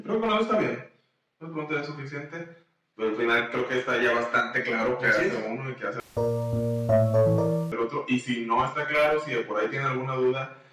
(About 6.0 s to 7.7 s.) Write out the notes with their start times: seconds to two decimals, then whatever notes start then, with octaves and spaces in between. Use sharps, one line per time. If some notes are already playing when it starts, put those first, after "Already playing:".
6.17 A#2 A#4 D5
6.53 A#2
6.89 A2 C#5 E5
7.14 A4 C#5
7.26 E3
7.38 A#4 D5